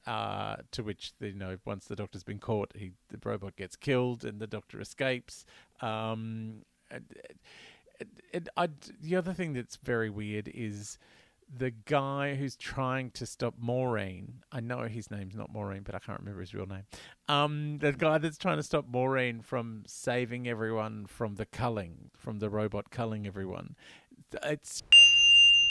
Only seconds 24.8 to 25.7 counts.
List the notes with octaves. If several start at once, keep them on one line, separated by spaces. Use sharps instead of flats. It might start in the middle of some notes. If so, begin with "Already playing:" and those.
F7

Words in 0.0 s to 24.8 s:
Uh, to which you know, once the Doctor's been caught, he the robot gets killed and the Doctor escapes. Um, and, and I, the other thing that's very weird is the guy who's trying to stop Maureen. I know his name's not Maureen, but I can't remember his real name. Um, the guy that's trying to stop Maureen from saving everyone from the culling, from the robot culling everyone. It's